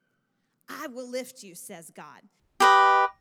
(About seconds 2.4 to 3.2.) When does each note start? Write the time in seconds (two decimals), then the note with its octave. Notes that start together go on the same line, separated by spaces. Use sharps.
2.60 G4 B4 D#5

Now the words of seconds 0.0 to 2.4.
I will lift you, says God.